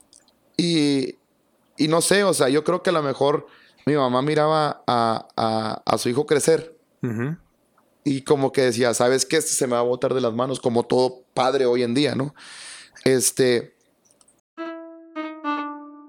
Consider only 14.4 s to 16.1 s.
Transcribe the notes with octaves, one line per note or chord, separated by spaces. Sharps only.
E4
D#4
D4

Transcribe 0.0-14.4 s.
Y, y no sé, o sea, yo creo que a lo mejor mi mamá miraba a, a, su hijo crecer. Y como que decía, ¿sabes qué? Este se me va a botar de las manos, como todo padre hoy en día, ¿no? Este.